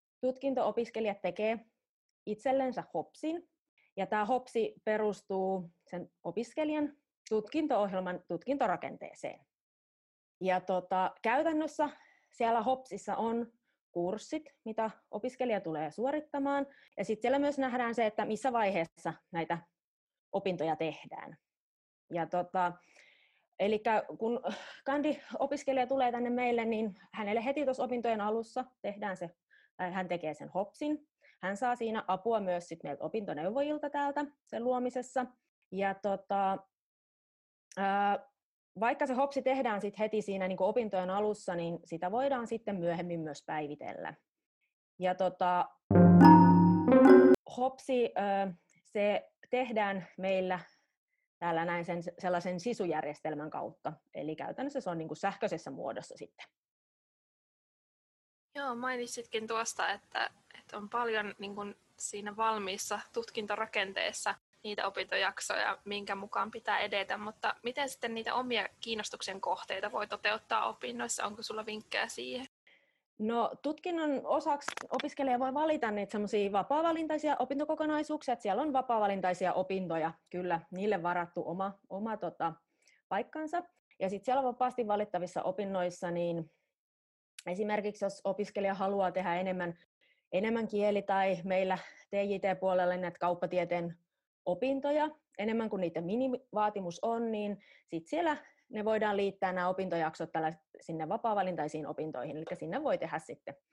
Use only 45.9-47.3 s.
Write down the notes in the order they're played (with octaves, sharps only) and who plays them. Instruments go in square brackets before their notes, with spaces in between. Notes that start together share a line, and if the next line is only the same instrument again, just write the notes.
[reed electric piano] G2 F3
[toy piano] C#4 D#4 A#5
[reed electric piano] B3 C4
[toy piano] C#4 F#4 C#5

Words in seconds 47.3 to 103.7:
hopsi, se tehdään meillä täällä näin sen, sellaisen sisujärjestelmän kautta. Eli käytännössä se on niin sähköisessä muodossa sitten. Joo, mainitsitkin tuosta, että, että on paljon niin kuin siinä valmiissa tutkintorakenteessa niitä opintojaksoja, minkä mukaan pitää edetä, mutta miten sitten niitä omia kiinnostuksen kohteita voi toteuttaa opinnoissa? Onko sulla vinkkejä siihen? No tutkinnon osaksi opiskelija voi valita niitä semmoisia vapaa-valintaisia opintokokonaisuuksia, että siellä on vapaa-valintaisia opintoja, kyllä, niille varattu oma, oma tota, paikkansa. Ja sitten siellä vapaasti valittavissa opinnoissa, niin Esimerkiksi jos opiskelija haluaa tehdä enemmän, enemmän kieli- tai meillä TJT-puolella näitä kauppatieteen opintoja, enemmän kuin niiden minivaatimus on, niin sitten siellä ne voidaan liittää nämä opintojaksot tällä, sinne vapaa-valintaisiin opintoihin, eli sinne voi tehdä sitten